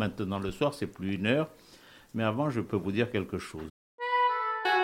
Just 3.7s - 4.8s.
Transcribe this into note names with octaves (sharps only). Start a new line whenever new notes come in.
B4
A4
F#4 G#5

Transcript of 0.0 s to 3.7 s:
maintenant le soir. C'est plus une heure. Mais avant, je peux vous dire quelque chose.